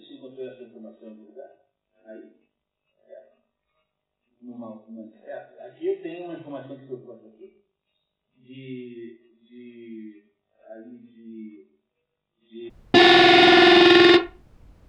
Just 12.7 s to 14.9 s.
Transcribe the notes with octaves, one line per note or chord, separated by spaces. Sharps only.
F4 F#4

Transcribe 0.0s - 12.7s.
se encontrou essa informação no lugar. Aí, é, numa, é, aqui eu tenho uma informação que eu posto aqui, de, de, ali de, de